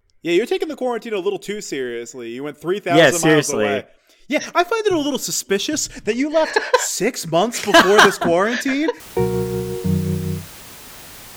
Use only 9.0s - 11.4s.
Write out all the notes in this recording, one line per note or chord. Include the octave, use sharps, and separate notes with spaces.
C#2 B2 F#3 F#4 A#4
F#2 D#3 F#3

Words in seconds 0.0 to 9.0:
Yeah, you're taking the quarantine a little too seriously. You went 3,000 Yeah, miles seriously. away. Yeah, I find it a little suspicious that you left six months before this quarantine.